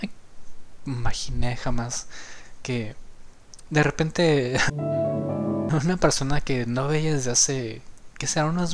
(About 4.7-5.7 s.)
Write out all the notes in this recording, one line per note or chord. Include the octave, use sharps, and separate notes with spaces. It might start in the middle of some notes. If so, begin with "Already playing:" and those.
Already playing: D3
A2 E5
A2
C#5
A2
G#3 D5
A2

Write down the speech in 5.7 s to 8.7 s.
una persona que no veía desde hace que sean unos